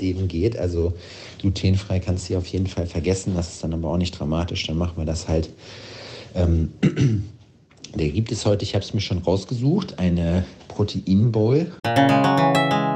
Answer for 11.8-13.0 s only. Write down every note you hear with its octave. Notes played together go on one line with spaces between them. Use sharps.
A#2
C#3
G#3
F#3
E3
E5
G#3